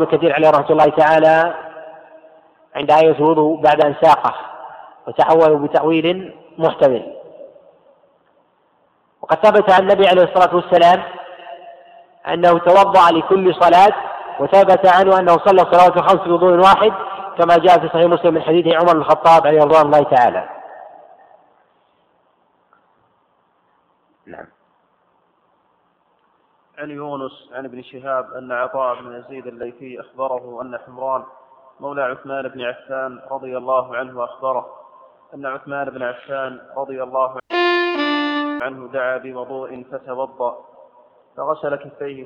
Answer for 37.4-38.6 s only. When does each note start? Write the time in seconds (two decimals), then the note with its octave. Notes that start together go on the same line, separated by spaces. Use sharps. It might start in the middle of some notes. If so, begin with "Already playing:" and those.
37.52 F4
37.97 D4